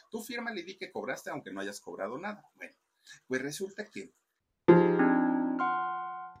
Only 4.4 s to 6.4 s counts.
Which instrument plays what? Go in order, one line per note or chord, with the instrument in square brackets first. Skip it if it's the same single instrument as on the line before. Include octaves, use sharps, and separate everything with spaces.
[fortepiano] F3 [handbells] D#4 G4 G#4
[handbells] C4 D4 D#4
F#5 C6 F6